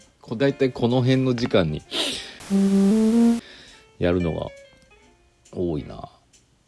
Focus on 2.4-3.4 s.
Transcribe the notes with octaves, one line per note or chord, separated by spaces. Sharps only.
G3
G3
A3
A#3